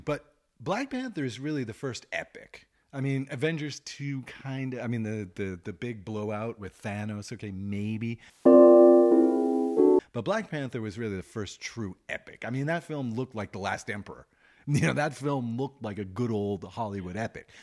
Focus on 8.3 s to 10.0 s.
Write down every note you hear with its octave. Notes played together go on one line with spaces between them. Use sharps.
C4 F4 A#4 D5
C4 E4 G#4
D4 F#4 A4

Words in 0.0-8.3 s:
But Black Panther is really the first epic. I mean, Avengers 2 kind of, I mean, the, the, the big blowout with Thanos, okay, maybe.